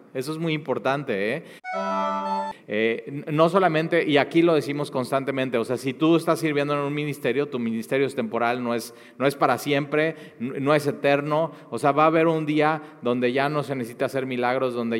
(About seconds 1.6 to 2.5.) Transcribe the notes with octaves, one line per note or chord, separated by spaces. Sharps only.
F#5
G3 E5
D4
G3
G3 A5